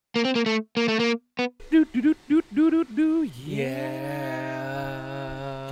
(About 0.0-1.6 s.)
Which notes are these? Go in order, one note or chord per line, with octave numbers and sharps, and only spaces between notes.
A#3
C4
A#3
A3
A#3
A3
A#3
B3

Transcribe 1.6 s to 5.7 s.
Yeah.